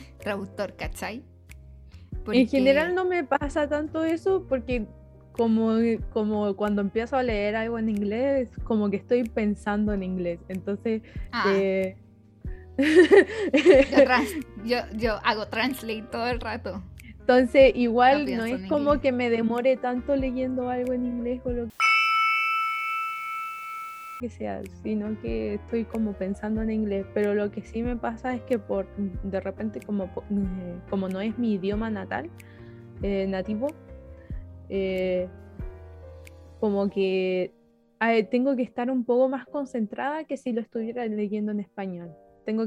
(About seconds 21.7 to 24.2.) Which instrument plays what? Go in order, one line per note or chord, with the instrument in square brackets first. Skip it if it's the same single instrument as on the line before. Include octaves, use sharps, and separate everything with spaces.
[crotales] E6 C#7 D7 E7